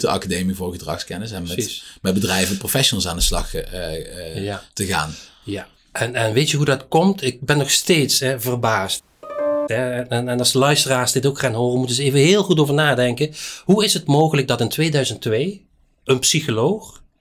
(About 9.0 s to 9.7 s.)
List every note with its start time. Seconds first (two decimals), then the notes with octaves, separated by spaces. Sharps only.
9.23 D#5
9.30 D5
9.37 D4 C5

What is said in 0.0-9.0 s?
de Academie voor Gedragskennis, en met, bedrijven, professionals aan de slag eh, eh, Ja. te gaan. Ja. En, en weet je hoe dat komt? Ik ben nog steeds hè, verbaasd.